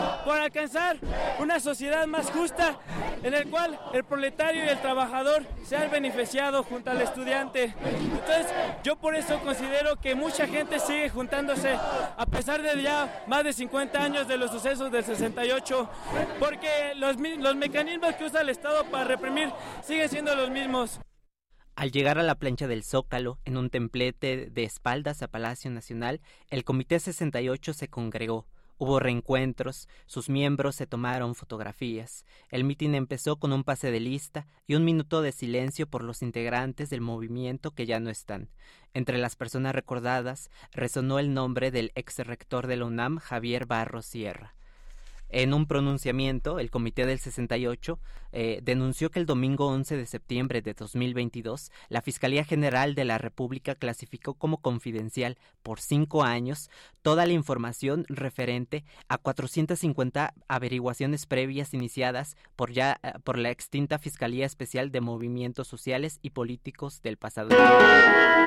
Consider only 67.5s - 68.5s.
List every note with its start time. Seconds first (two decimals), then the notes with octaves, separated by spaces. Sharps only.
67.51 B3 F#4
67.58 C#4
67.65 B3
67.80 G#3 A#4
68.07 E4